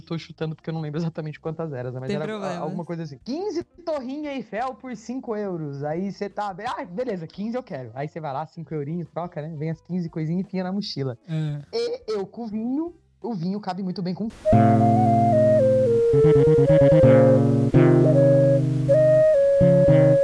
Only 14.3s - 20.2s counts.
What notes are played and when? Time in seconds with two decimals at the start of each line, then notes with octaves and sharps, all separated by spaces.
14.45 D#5
14.52 A2 C3 F5
14.79 F5
14.97 F#5
15.06 F5
15.33 D#5
15.60 C5
15.86 A#4
16.13 C#3 A4
16.24 D#3
16.35 C#3 A#4
16.47 D#3
16.58 C#3
16.66 D#3 C#5
16.81 C#3
16.91 D#3 C5
17.03 A#2 C#3
17.73 C3 D#3 F4
18.05 D#5
18.14 C#5
18.89 C#5
18.94 D#5
19.34 C#5
19.61 C#3 F3
19.88 C3 D#3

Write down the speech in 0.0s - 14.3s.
tô chutando porque eu não lembro exatamente quantas eras, né? mas Tem era problema. alguma coisa assim. 15 torrinhas Eiffel por 5 euros. Aí você tá, ah, beleza, 15 eu quero. Aí você vai lá, 5 eurinhos, troca, né? Vem as 15 coisinhas e enfia na mochila. É, E eu com vinho, o vinho cabe muito bem com